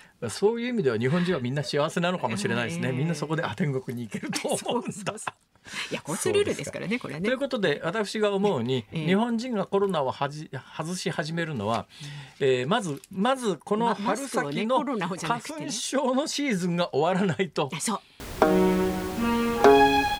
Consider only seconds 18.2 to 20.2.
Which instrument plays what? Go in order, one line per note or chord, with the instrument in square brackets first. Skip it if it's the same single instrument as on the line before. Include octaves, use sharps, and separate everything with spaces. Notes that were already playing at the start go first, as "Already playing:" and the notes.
[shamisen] D#3 [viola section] F#3
[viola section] A#3
[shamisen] C#3 [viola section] G#5